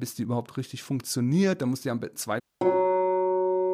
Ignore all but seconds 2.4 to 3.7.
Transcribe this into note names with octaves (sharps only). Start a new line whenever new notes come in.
F#3